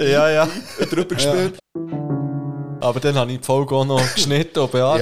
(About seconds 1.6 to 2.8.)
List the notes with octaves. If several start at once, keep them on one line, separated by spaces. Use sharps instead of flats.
E3
D3
C#3